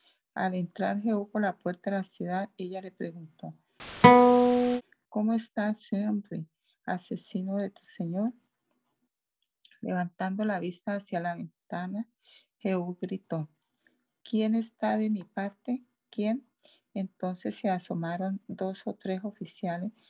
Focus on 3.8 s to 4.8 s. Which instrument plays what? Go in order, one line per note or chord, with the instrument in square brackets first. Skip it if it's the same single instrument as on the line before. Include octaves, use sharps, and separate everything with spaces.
[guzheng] B3